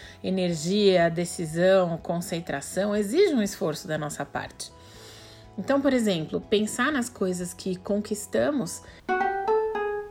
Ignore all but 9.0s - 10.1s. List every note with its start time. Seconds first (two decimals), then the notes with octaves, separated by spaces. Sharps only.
9.09 F#4
9.20 G4
9.47 A4
9.75 G#4